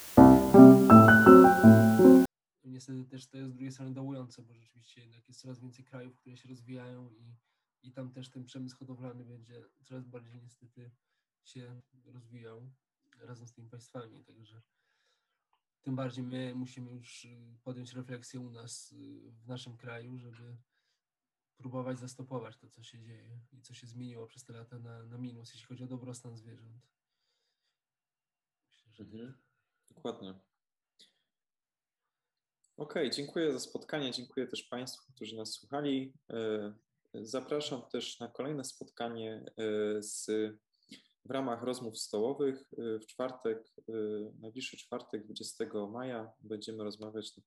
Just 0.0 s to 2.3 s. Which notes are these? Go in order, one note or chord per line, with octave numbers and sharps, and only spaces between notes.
C2
C3 G3
A2 E6
F#6
F#3 C4 E6
G5
A2
F#3
C4